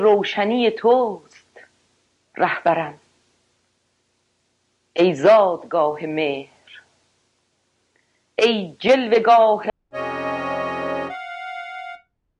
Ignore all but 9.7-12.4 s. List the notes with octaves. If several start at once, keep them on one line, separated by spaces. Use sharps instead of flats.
F2 C3 C#4 C#5 D#5
F5 F#5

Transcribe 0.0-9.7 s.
روشنی توست رهبرم. ای زادگاه مهر ای جلوگاه